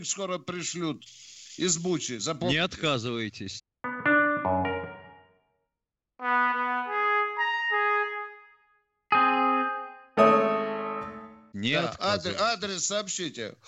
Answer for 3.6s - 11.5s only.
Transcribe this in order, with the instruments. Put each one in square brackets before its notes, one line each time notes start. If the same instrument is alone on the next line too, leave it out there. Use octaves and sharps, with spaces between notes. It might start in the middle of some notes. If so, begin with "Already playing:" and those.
[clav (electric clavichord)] B3
D4
F#2
A#4
[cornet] B3
B3
G#4
A#5
G#4
[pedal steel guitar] C4 G#4
[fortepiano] G#1 A3 C#5 E5 D#6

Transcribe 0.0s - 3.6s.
скоро пришлют из Бучи. Запомните. Не отказывайтесь,